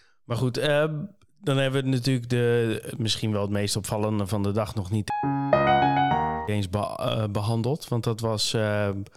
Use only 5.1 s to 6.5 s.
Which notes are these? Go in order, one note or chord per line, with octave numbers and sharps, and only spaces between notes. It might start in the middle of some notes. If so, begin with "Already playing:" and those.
Already playing: G#5
C#3
C#2 D#5
F#5
C#3 G#5
F#5
D#2 A#5